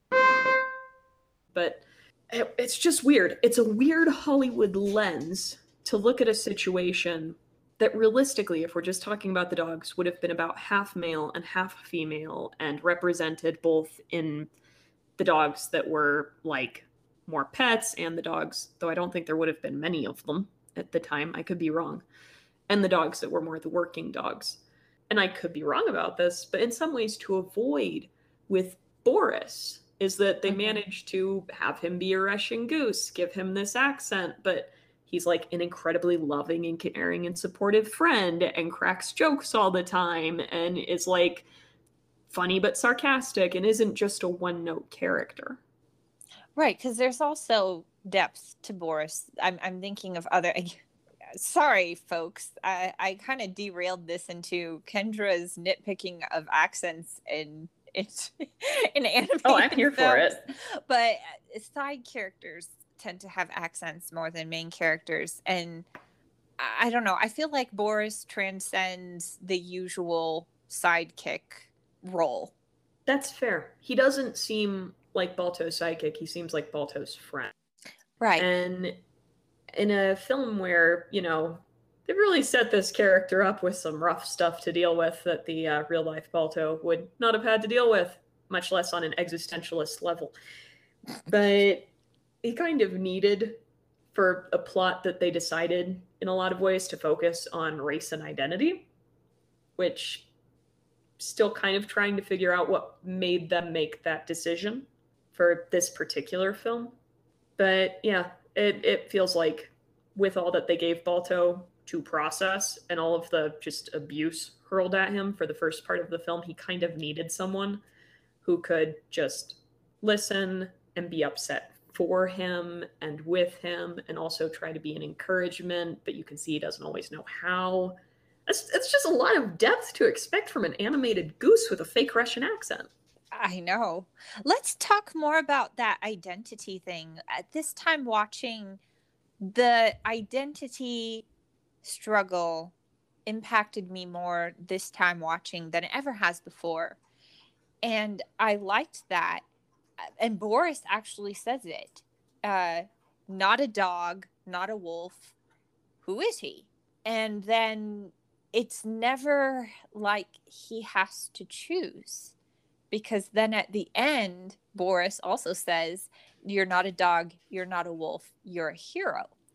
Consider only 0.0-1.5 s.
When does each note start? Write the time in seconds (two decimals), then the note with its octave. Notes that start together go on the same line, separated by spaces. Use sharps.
0.13 C5